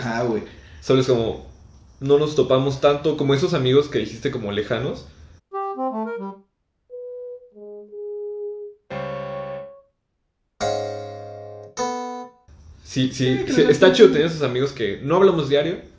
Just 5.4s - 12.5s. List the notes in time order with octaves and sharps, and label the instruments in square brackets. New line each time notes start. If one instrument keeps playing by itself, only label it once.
[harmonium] G4
C4
A3
A#4
G3
[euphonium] B4
G#3
G#4
[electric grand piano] C#2 G3 C5 [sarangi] C#5
[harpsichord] G#2 C#4 F5 F#5
B3 A4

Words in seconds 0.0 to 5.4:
Ajá, güey. Solo es como, no nos topamos tanto como esos amigos que dijiste como lejanos.